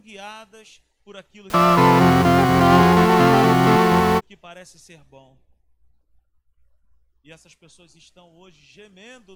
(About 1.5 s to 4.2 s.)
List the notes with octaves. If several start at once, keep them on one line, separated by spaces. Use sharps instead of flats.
F3 D5 E5
C3 A4 B4
F2 F#4
C3 F4
G4
F#4
F2
F4 G4
F3
F#4 G#4
A3 F#4
F#4
C3 F4
G4
F3 F#4
A3
F2